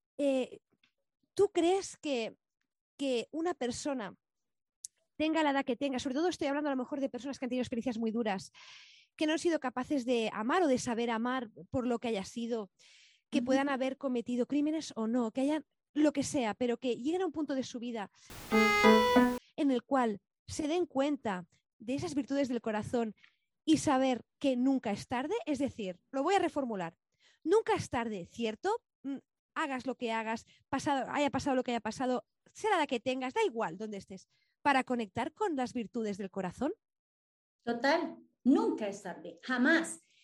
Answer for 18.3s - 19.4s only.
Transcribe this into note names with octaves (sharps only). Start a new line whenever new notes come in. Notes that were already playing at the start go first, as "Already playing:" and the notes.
A3 G#4
A3 B4
B3